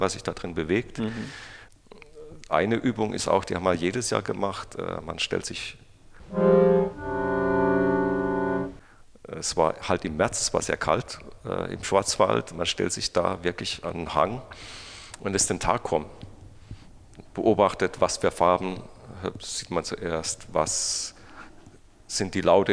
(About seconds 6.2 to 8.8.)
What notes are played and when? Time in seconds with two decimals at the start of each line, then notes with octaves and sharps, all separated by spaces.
6.31 F3 G3 G#3
6.95 F#2 C3 D4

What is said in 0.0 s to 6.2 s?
man sich da drin bewegt. Mhm. Eine Übung ist auch, die haben wir jedes Jahr gemacht, äh, man stellt sich,